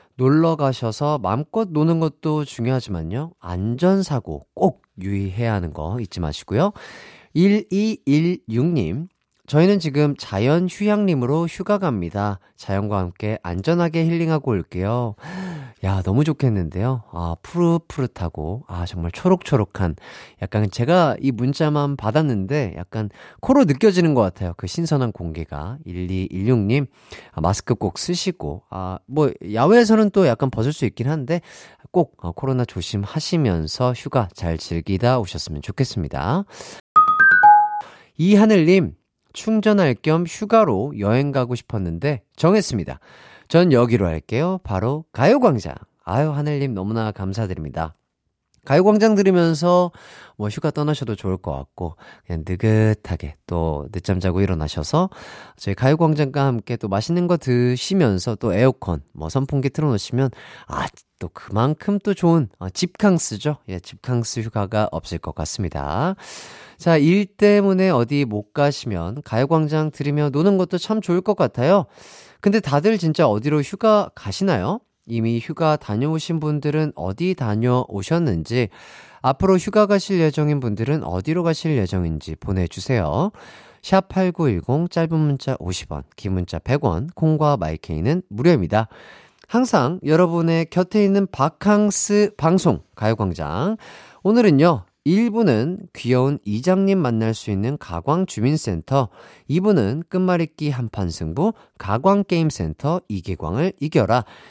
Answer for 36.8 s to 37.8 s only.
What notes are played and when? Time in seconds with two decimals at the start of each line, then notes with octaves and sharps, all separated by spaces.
36.96 D#6
37.08 D#6
37.20 G6
37.31 F#6
37.43 G#5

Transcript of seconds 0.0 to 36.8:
놀러 가셔서 마음껏 노는 것도 중요하지만요. 안전사고 꼭 유의해야 하는 거 잊지 마시고요. 1216님, 저희는 지금 자연 휴양림으로 휴가 갑니다. 자연과 함께 안전하게 힐링하고 올게요. 야, 너무 좋겠는데요. 아, 푸릇푸릇하고, 아, 정말 초록초록한, 약간 제가 이 문자만 받았는데, 약간 코로 느껴지는 것 같아요. 그 신선한 공기가. 1216님, 아, 마스크 꼭 쓰시고, 아, 뭐, 야외에서는 또 약간 벗을 수 있긴 한데, 꼭 어, 코로나 조심하시면서 휴가 잘 즐기다 오셨으면 좋겠습니다.